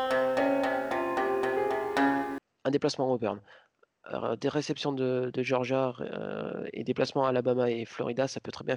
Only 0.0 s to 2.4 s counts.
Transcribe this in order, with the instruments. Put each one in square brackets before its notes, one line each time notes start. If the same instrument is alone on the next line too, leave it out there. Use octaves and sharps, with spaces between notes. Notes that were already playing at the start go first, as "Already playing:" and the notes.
Already playing: [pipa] C4
C3
[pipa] C3 [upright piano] C#4
[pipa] C3 [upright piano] C#4
[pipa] C3 [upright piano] F4
[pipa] C3 [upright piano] G4
[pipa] C3
[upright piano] G#4
[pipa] C3
C#3